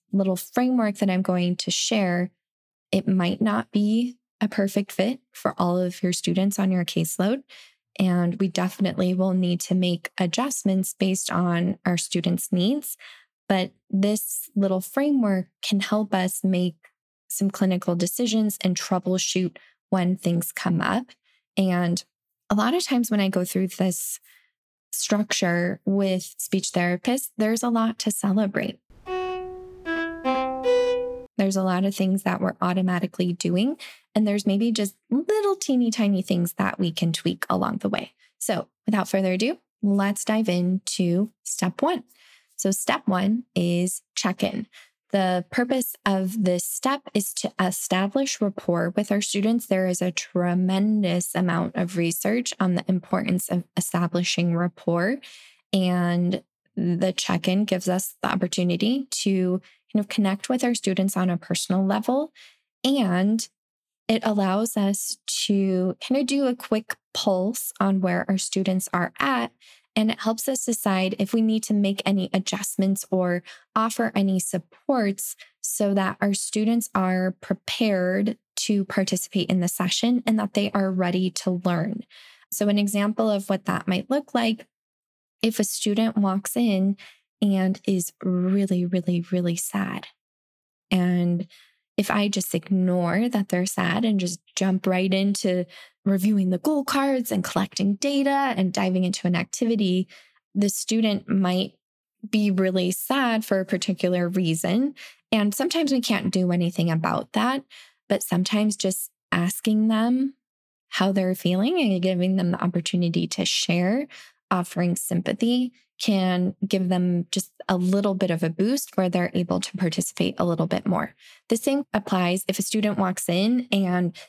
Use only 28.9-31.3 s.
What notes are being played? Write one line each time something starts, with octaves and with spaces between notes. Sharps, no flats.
F#4
E4
C4
B4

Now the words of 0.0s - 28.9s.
little framework that I'm going to share, it might not be a perfect fit for all of your students on your caseload. And we definitely will need to make adjustments based on our students' needs. But this little framework can help us make some clinical decisions and troubleshoot when things come up. And a lot of times when I go through this structure with speech therapists, there's a lot to celebrate.